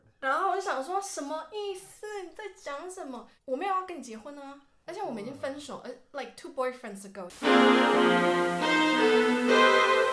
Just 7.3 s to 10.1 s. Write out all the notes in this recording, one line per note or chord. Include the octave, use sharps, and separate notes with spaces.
A#3 C4 D4 F4 G#4 A#4
F3
D#4 C5
B3 A4
G4 A4 B4 C5 D#5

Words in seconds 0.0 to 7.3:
然后我就想说，什么意思？你在讲什么？我没有要跟你结婚啊，而且我们已经分手，呃，like two boyfriends ago.